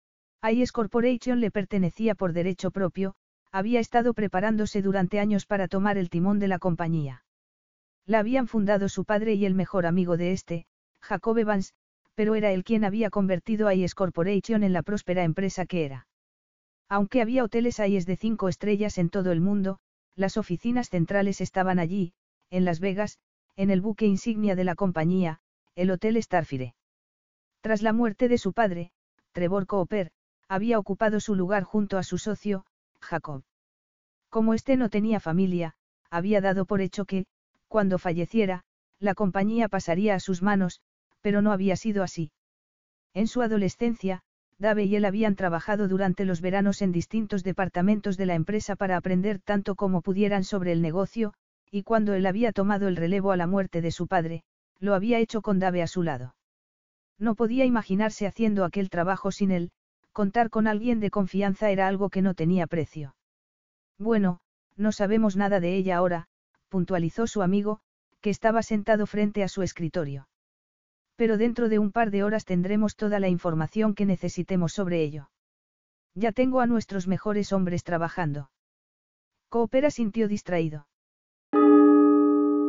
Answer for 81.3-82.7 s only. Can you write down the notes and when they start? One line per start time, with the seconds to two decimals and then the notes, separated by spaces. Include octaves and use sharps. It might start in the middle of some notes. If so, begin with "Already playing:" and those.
81.53 D4 G#4 D#6